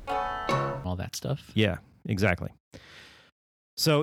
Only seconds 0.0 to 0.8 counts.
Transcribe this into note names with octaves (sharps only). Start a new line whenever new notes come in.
A3 B3 C#4
C#2 C#5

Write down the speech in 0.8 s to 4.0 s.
all that stuff. Yeah, exactly. So